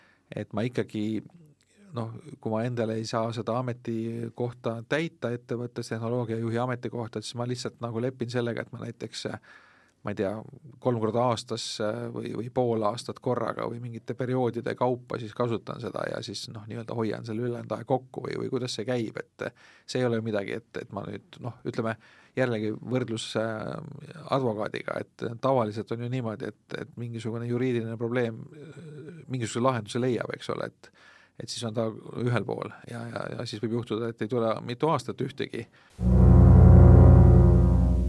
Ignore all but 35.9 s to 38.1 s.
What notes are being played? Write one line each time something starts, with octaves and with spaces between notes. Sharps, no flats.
B1 F2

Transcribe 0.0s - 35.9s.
et ma ikkagi noh, kui ma endale ei saa seda ametikohta täita ettevõttes, tehnoloogiajuhi ametikohta, siis ma lihtsalt nagu lepin sellega, et ma näiteks ma ei tea, kolm korda aastas või, või pool aastat korraga või mingite perioodide kaupa siis kasutan seda ja siis noh, nii-öelda hoian selle ülejäänud aja kokku või, või kuidas see käib, et see ei ole midagi, et, et ma nüüd noh, ütleme jällegi võrdlus advokaadiga, et tavaliselt on ju niimoodi, et, et mingisugune juriidiline probleem mingisuguse lahenduse leiab, eks ole, et et siis on ta ühel pool ja, ja, ja siis võib juhtuda, et ei tule mitu aastat ühtegi